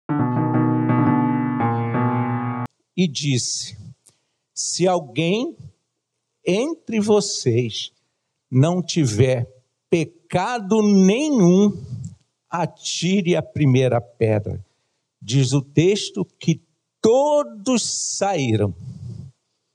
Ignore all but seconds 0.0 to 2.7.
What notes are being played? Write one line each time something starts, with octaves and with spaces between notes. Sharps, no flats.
D3
B2
B2 D#3
B2 D#3
B2
D3
B2
A#2
B2